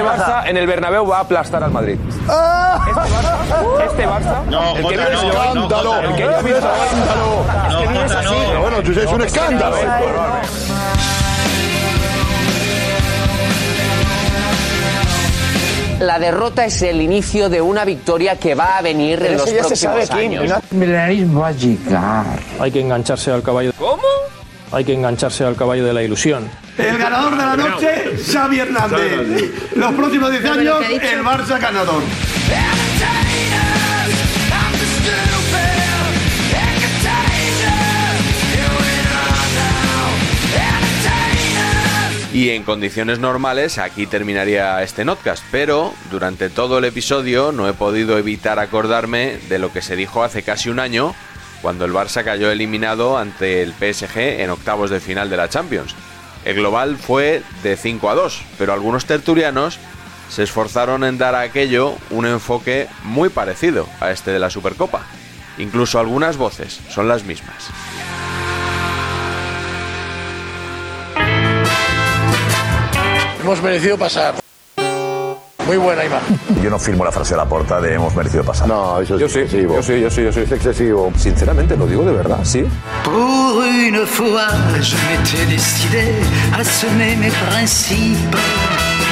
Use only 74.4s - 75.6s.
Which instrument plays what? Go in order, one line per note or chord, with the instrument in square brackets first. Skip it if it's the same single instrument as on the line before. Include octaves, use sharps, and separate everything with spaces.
[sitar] C#3 G4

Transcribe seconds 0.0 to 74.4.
Barça en el Bernabéu va a aplastar al Madrid. Este Barça, No, el que no, escándalo. el que escándalo. que así. Bueno, es un escándalo. La derrota es el inicio de una victoria que va a venir en Pero los ya se próximos sabe, años. Milenarismo va a llegar. Hay que engancharse al caballo. ¿Cómo? Hay que engancharse al caballo de la ilusión. El ganador de la noche, Xavi Hernández. Los próximos 10 Pero lo años, el Barça ganador. Y en condiciones normales aquí terminaría este notcast, pero durante todo el episodio no he podido evitar acordarme de lo que se dijo hace casi un año cuando el Barça cayó eliminado ante el PSG en octavos de final de la Champions. El global fue de 5 a 2, pero algunos tertulianos se esforzaron en dar a aquello un enfoque muy parecido a este de la Supercopa. Incluso algunas voces son las mismas. Hemos merecido pasar.